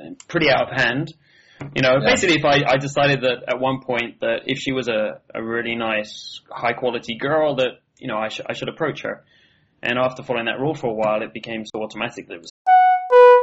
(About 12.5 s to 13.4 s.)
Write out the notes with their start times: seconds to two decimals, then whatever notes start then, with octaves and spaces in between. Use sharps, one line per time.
12.67 F#5
13.11 B4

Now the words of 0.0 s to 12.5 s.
pretty out of hand. You know, Yeah. basically, if I, I decided that at one point that if she was a, a really nice, high quality girl, that you know I, sh- I should approach her. And after following that rule for a while, it became so automatic that it was